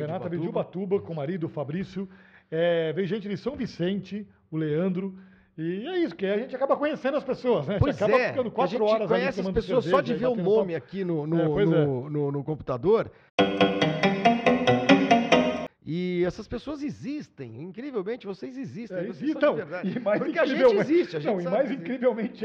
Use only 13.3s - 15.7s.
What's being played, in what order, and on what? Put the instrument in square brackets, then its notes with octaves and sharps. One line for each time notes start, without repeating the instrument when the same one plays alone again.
[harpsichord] G2
G2
D#3
G3
A#3
E2
B2
G3 C#4
A#3
E2 D#4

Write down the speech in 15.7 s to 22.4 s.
E essas pessoas existem. Incrivelmente, vocês existem. É, vocês então, e mais Porque a gente incrivelmente- existe, a gente não, sabe e mais incrivelmente